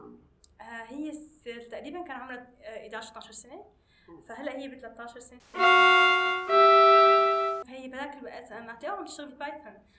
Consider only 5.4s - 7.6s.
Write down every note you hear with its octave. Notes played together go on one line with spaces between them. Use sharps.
F#4 F5
G4 E5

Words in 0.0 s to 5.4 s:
عمره؟ آه، هي تقريبا كان عمرها آه، 11 12 سنة. فهلأ هي ب 13 سنة.